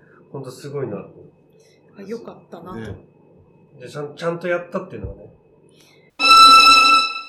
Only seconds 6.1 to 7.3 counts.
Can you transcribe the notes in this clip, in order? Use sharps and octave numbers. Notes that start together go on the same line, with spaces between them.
E6